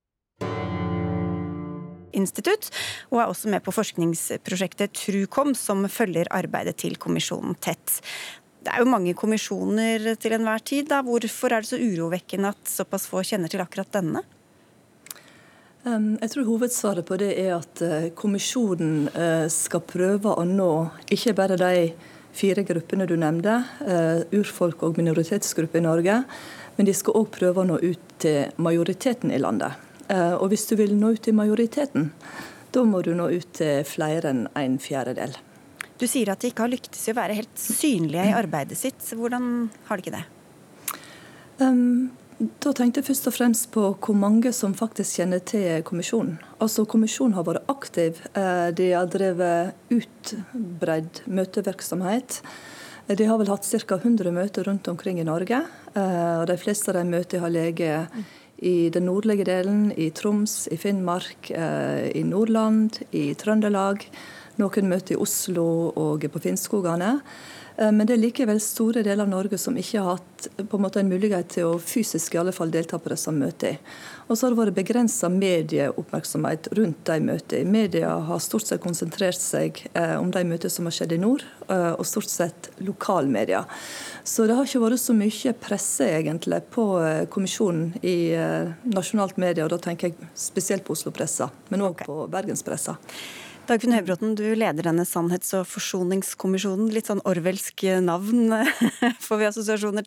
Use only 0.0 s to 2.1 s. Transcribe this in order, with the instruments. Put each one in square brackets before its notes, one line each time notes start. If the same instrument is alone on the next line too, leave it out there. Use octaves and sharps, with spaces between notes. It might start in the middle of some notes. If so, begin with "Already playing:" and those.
[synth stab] F#2 [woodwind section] A2 [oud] D3 [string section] F3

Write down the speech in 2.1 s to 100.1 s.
institutt, og er også med på forskningsprosjektet Trukom, som følger arbeidet til kommisjonen tett. Det er jo mange kommisjoner til enhver tid. Da. Hvorfor er det så urovekkende at såpass få kjenner til akkurat denne? Jeg tror hovedsvaret på det er at eh, kommisjonen eh, skal prøve å nå ikke bare de fire gruppene du nevnte, eh, urfolk og minoritetsgrupper i Norge, men de skal òg prøve å nå ut til majoriteten i landet. Og hvis du vil nå ut til majoriteten, da må du nå ut til flere enn en fjerdedel. Du sier at de ikke har lyktes i å være helt synlige i arbeidet sitt. Hvordan har de ikke det? Um, da tenkte jeg først og fremst på hvor mange som faktisk kjenner til kommisjonen. Altså Kommisjonen har vært aktiv. Eh, de har drevet utbredt møtevirksomhet. De har vel hatt ca. 100 møter rundt omkring i Norge. Eh, og De fleste av de møtene har ligget i den nordlige delen, i Troms, i Finnmark, eh, i Nordland, i Trøndelag. Noen møter i Oslo og på Finnskogane. Eh, men det er likevel store deler av Norge som ikke har hatt på en måte en mulighet til å fysisk i alle fall delta på disse møtene. Og så har det vært begrensa medieoppmerksomhet rundt de møtene. Media har stort sett konsentrert seg eh, om de møtene som har skjedd i nord, eh, og stort sett lokalmedia. Så det har ikke vært så mye presse egentlig på kommisjonen i nasjonalt media, og da tenker jeg spesielt på Oslo-pressa, men òg på Bergenspressa. Dagfinn Høybråten, du leder denne sannhets- og forsoningskommisjonen. Litt sånn orwellsk navn får vi assosiasjoner